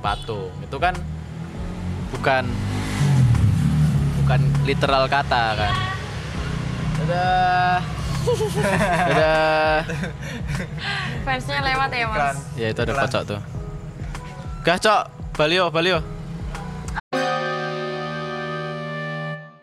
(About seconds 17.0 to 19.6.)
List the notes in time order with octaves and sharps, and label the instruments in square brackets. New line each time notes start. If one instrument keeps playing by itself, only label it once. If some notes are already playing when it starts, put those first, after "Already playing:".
[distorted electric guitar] D#2 [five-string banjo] C4 [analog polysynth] F#4 D#6 G6 [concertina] D5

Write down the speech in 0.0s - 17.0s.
Patung. Itu kan bukan bukan literal kata kan. Dadah. Dadah. Fansnya lewat ya mas. ya itu ada kocok tuh gah cok balio balio